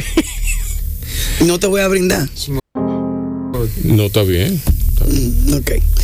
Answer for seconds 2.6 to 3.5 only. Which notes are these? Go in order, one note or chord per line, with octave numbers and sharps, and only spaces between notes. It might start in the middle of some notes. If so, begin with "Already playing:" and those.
F2 C3 G#3 C4